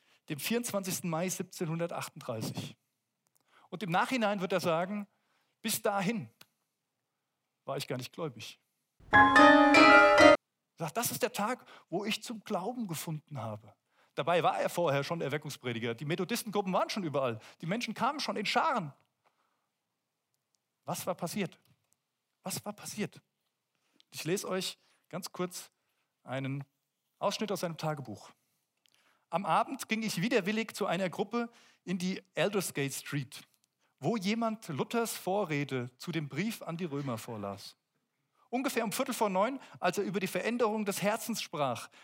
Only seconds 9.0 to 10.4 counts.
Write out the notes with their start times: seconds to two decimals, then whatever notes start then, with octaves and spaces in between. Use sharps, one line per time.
9.13 C#4 G#5 C6 G#6
9.36 D4 D#5 A6
9.74 D#4 G#4 E5 D7
9.90 D5 F6
10.18 D4 D#4 D#5 F5 B6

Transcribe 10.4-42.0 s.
Er sagt, das ist der Tag, wo ich zum Glauben gefunden habe. Dabei war er vorher schon Erweckungsprediger. Die Methodistengruppen waren schon überall. Die Menschen kamen schon in Scharen. Was war passiert? Was war passiert? Ich lese euch ganz kurz einen Ausschnitt aus seinem Tagebuch. Am Abend ging ich widerwillig zu einer Gruppe in die Aldersgate Street, wo jemand Luthers Vorrede zu dem Brief an die Römer vorlas. Ungefähr um Viertel vor neun, als er über die Veränderung des Herzens sprach,